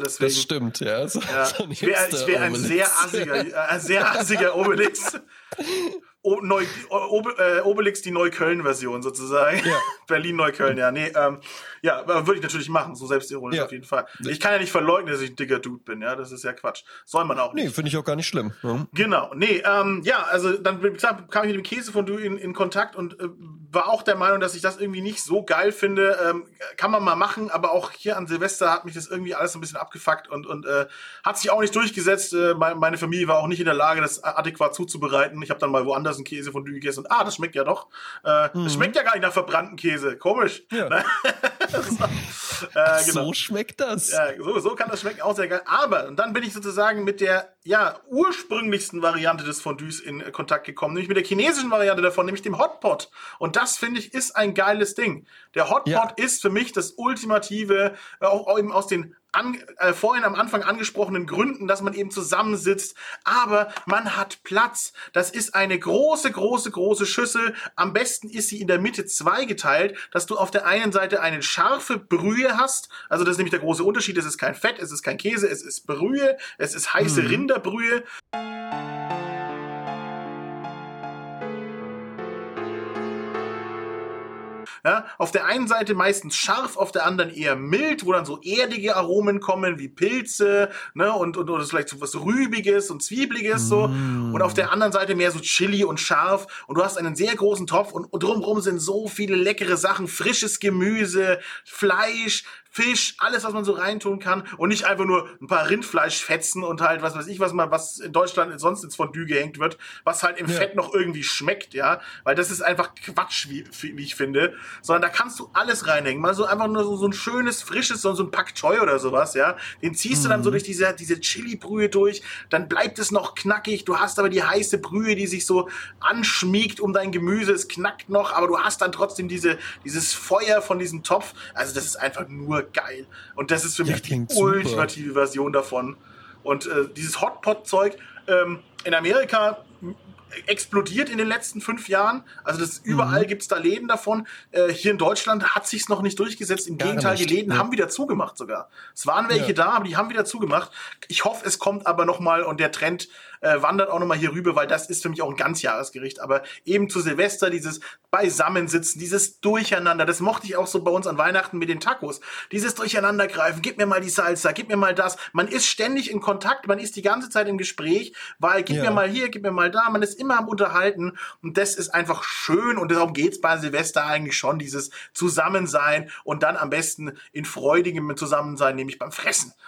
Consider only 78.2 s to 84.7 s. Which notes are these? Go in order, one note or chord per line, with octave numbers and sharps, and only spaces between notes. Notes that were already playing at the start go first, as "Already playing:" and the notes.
A3 F5 G#5
D3 F#5 A5
F3 F#5 A5
D3
A3 F5 G#5
D3
F3 F5 G#5
D3 F5 G#5
A3 G#4 B4
A2
F3 F#4 A4
A2 F4 G#4
A3 F4 G#4
A2 F#4 A4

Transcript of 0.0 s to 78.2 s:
Deswegen, Das stimmt, ja. So, ja, so ich wäre ich wär ein sehr assiger, äh, ein sehr assiger Obelix. O, Neu, Obe, äh, Obelix die Neukölln-Version sozusagen. Ja. Berlin-Neukölln, ja. Nee, ähm, ja, würde ich natürlich machen, so selbstironisch Ja. auf jeden Fall. Ich kann ja nicht verleugnen, dass ich ein dicker Dude bin, ja. Das ist ja Quatsch. Soll man auch nicht. Nee, finde ich auch gar nicht schlimm. Ja. Genau, nee, ähm, ja, also dann kam ich mit dem Käsefondue in, in Kontakt und äh, war auch der Meinung, dass ich das irgendwie nicht so geil finde. Ähm, kann man mal machen, aber auch hier an Silvester hat mich das irgendwie alles so ein bisschen abgefuckt und, und äh, hat sich auch nicht durchgesetzt. Äh, meine, Familie war auch nicht in der Lage, das adäquat zuzubereiten. Ich habe dann mal woanders ein Käsefondue gegessen und ah, das schmeckt ja doch. Äh, Das schmeckt ja gar nicht nach verbrannten Käse. Komisch. Ja. äh, genau. So schmeckt das. Ja, so, so kann das schmecken, auch sehr geil. Aber, und dann bin ich sozusagen mit der, ja, ursprünglichsten Variante des Fondues in äh, Kontakt gekommen, nämlich mit der chinesischen Variante davon, nämlich dem Hotpot. Und das, finde ich, ist ein geiles Ding. Der Hotpot Ja. ist für mich das ultimative, äh, auch, auch eben aus den an, äh, vorhin am Anfang angesprochenen Gründen, dass man eben zusammensitzt, aber man hat Platz. Das ist eine große, große, große Schüssel. Am besten ist sie in der Mitte zweigeteilt, dass du auf der einen Seite eine scharfe Brühe hast. Also das ist nämlich der große Unterschied. Es ist kein Fett, es ist kein Käse, es ist Brühe, es ist heiße Rinderbrühe.